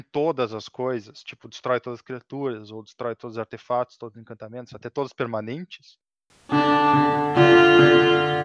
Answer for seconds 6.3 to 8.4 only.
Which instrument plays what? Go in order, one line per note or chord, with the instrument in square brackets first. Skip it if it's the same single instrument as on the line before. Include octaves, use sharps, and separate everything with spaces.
[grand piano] D3 [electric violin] D4
[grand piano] D3
[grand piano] D3 [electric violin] F4
[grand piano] D3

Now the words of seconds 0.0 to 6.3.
todas as coisas, tipo destrói todas as criaturas, ou destrói todos os artefatos, todos os encantamentos, até todos permanentes.